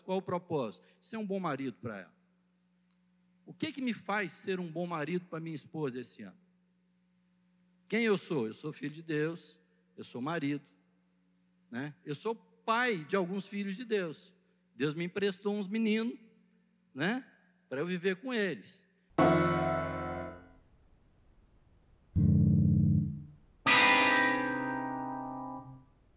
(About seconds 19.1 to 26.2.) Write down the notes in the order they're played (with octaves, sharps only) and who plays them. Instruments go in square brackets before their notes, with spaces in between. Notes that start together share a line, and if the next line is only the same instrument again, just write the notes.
[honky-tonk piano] F1 D#3 F3 E5 F#5 C#6
[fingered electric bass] F2 G#2 D3
[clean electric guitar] C3 D4 D#4 G4 G#4 B4